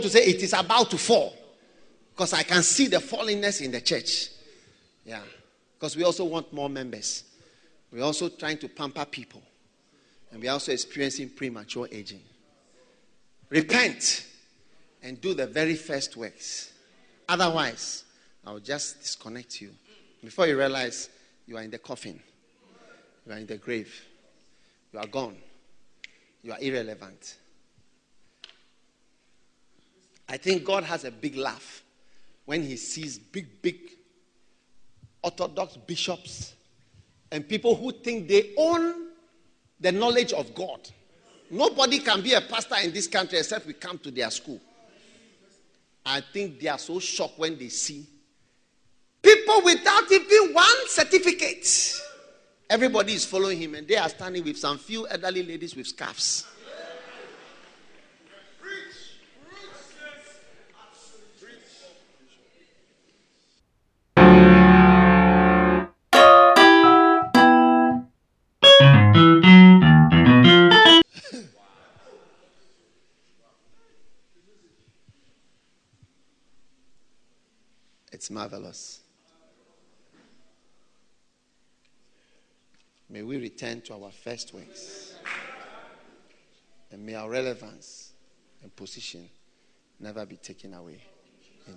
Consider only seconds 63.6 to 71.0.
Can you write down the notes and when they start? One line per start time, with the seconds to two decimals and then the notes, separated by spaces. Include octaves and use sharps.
64.17 D2 F3 F#3
66.13 F4 C#5 D#5
66.56 E4 G4
66.84 F#5 E6
67.35 B3 E4 G5
68.64 C#5
68.80 C#3
68.93 G#2
69.15 E3
69.43 F#3
69.82 D#2
70.12 E2
70.26 B2
70.44 F3
70.71 A4
70.85 E4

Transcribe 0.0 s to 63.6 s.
to say it is about to fall because I can see the fallenness in the church. Yeah. Because we also want more members. We're also trying to pamper people. And we're also experiencing premature aging. Repent and do the very first works. Otherwise, I'll just disconnect you. Before you realize you are in the coffin, you are in the grave, you are gone, you are irrelevant. I think God has a big laugh when he sees big, big Orthodox bishops and people who think they own the knowledge of God Nobody can be a pastor in this country except we come to their school. I think they are so shocked when they see people without even one certificate. Everybody is following him, and they are standing with some few elderly ladies with scarves.